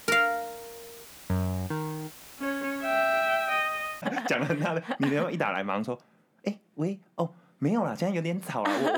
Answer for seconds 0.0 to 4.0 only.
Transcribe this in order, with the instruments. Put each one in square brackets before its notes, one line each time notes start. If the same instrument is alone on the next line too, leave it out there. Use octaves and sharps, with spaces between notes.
[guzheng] A#4 F5
[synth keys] F#2
D#3
[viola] C#4 C#5
E5 G5
D#5